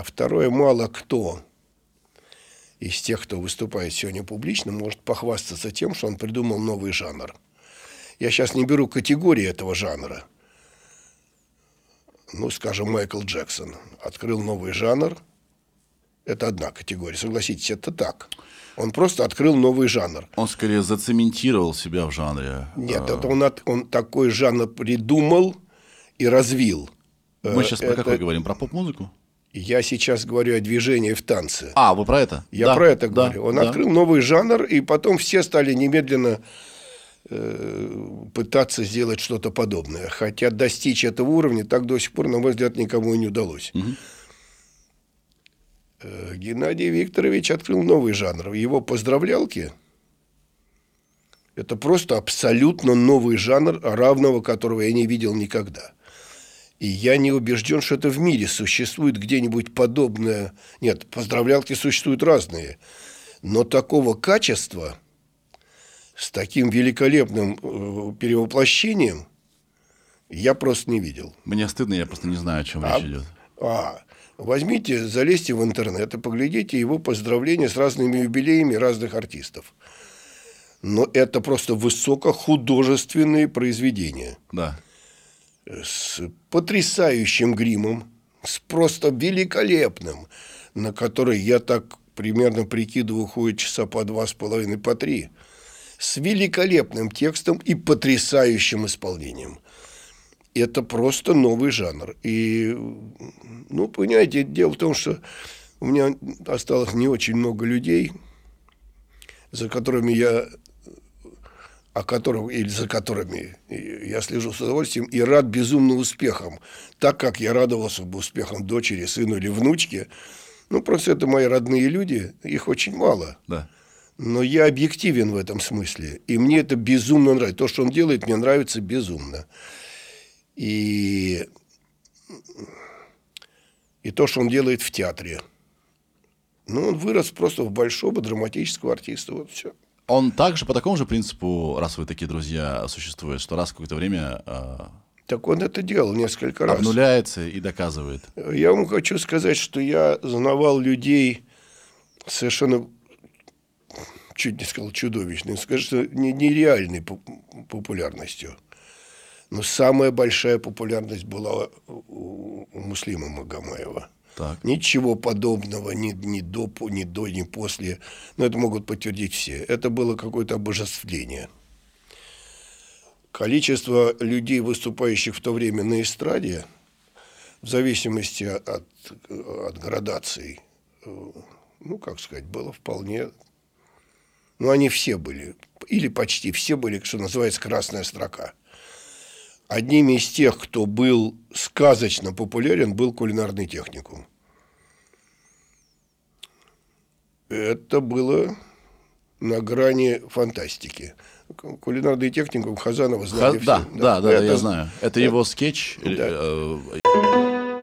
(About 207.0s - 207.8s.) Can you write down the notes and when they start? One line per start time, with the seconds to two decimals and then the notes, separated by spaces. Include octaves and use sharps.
207.05 B4
207.14 G#3
207.23 B4
207.33 B3